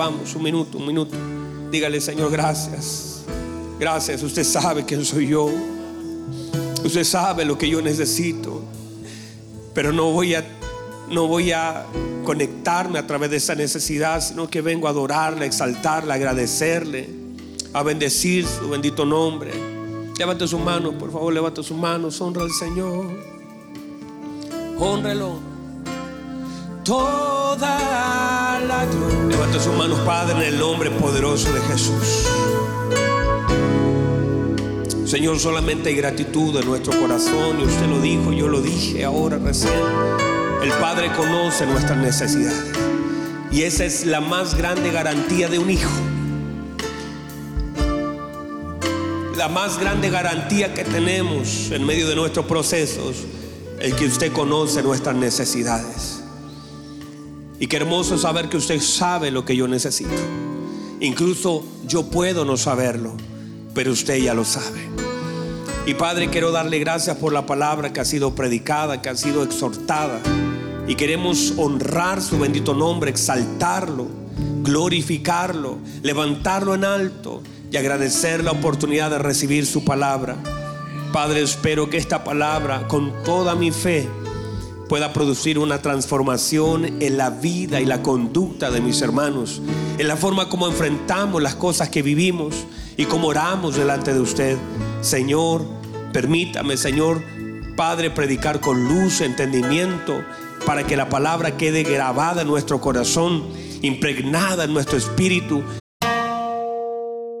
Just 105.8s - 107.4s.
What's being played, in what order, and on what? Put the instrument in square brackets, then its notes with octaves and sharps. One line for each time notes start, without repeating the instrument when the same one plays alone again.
[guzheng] A#3